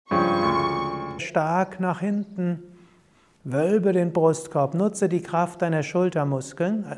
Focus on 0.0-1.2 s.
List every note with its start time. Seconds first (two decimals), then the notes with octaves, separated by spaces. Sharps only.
0.11 G2 C#3 F3 G#3 C#6
0.43 D2